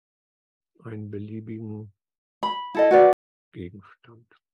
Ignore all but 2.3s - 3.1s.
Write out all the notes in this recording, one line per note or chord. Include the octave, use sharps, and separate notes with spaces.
B5
E4 A4 D#5
F#4 B4 D5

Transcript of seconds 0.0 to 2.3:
einen beliebigen